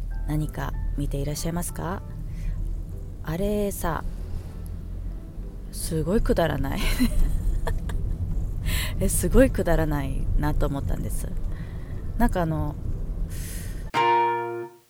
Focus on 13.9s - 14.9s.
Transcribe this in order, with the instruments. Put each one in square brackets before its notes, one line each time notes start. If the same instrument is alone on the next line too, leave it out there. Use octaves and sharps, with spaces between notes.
[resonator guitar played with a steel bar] A#2 F4 A#4